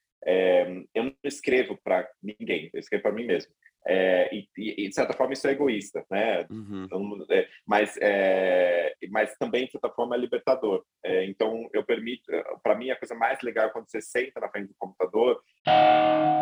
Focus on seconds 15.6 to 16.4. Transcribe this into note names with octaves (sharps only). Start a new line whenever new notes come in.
D#3 D#5 F5 F#5